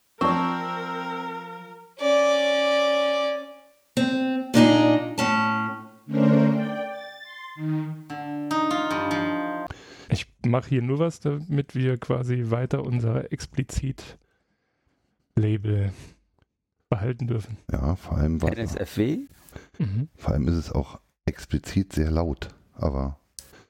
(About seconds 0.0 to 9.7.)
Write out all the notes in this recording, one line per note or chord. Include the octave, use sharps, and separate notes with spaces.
F3 C4 A#4 D5 A5 C#6
C#4 D5
C4
A#2 D4 D#4 G#4
A2 C#4 A5
D3 A3 C#4 D4 A#4 C5
D5 G5
A6
C6 A6
D#3
D3
D#4
F4
G2
F3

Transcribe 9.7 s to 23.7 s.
Ich mache hier nur was, damit wir quasi weiter unser explizit Label behalten dürfen. Ja, vor allem war NSFW? Mhm. Vor allem ist es auch explizit sehr laut, aber